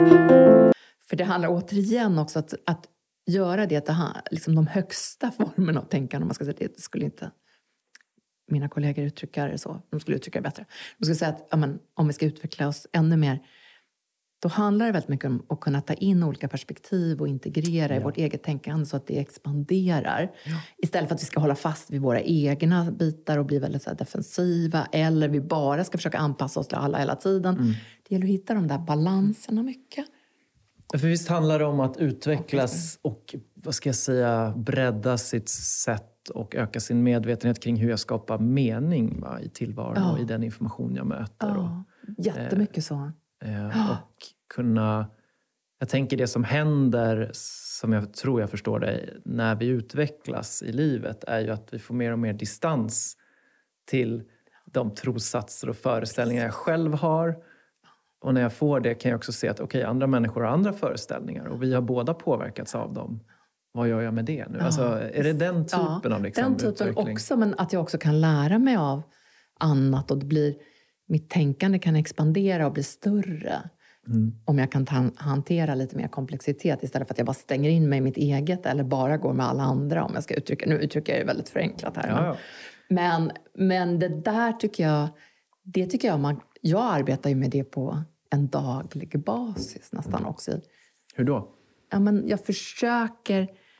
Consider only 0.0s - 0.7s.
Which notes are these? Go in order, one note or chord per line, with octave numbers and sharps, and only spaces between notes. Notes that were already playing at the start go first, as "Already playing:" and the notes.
Already playing: E3 F4
F4
C4
A3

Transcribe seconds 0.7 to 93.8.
för det handlar återigen också att, att göra det, ha, liksom de högsta formerna av tänkande, om man ska säga det, skulle inte mina kollegor uttrycka det så, de skulle uttrycka det bättre. De skulle säga att ja, men, om vi ska utveckla oss ännu mer, då handlar det väldigt mycket om att kunna ta in olika perspektiv och integrera i vårt eget tänkande så att det expanderar. Istället för att vi ska hålla fast vid våra egna bitar och bli väldigt så defensiva eller vi bara ska försöka anpassa oss till alla hela tiden. Det gäller att hitta de där balanserna mycket. För visst handlar det om att utvecklas och, vad ska jag säga, bredda sitt sätt och öka sin medvetenhet kring hur jag skapar mening va, i tillvaron Ja. och i den information jag möter. Och, Ja, jättemycket så. Eh, och kunna... Jag tänker det som händer, som jag tror jag förstår dig, när vi utvecklas i livet är ju att vi får mer och mer distans till de trossatser och föreställningar jag själv har. Och när jag får det kan jag också se att okej, andra människor har andra föreställningar och vi har båda påverkats av dem. Vad gör jag med det nu? Alltså, är det den typen av liksom den typen utveckling? också, men att jag också kan lära mig av annat och det blir, mitt tänkande kan expandera och bli större. Mm. Om jag kan ta, hantera lite mer komplexitet istället för att jag bara stänger in mig i mitt eget eller bara går med alla andra. Om jag ska uttrycka, nu uttrycker jag det väldigt förenklat här. Ja, ja. Men, men det där tycker jag, det tycker jag man, jag arbetar ju med det på en daglig basis nästan också. i- Hur då? Ja, men jag försöker,